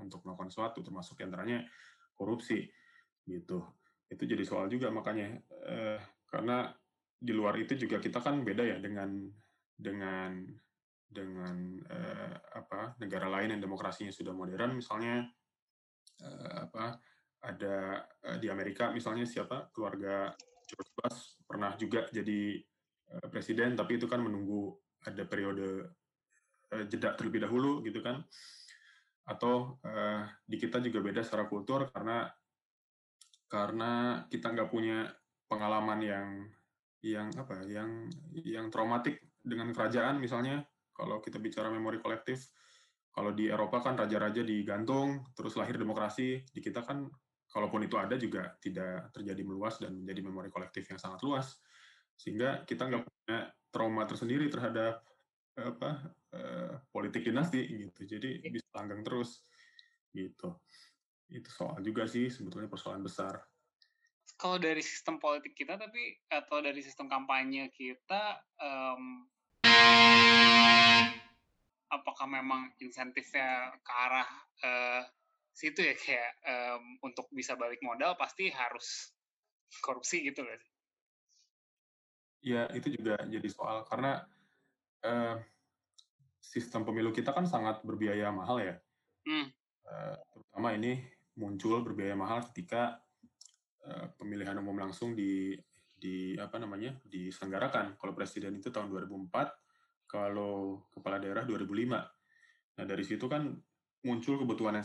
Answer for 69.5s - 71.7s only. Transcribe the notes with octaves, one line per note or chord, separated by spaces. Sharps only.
A#3 F4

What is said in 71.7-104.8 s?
apakah memang insentifnya ke arah uh, situ ya kayak um, untuk bisa balik modal pasti harus korupsi gitu loh ya itu juga jadi soal karena uh, sistem pemilu kita kan sangat berbiaya mahal ya. Hmm. Uh, terutama ini muncul berbiaya mahal ketika uh, pemilihan umum langsung di di apa namanya diselenggarakan. Kalau presiden itu tahun 2004, kalau kepala daerah 2005. Nah dari situ kan muncul kebutuhan yang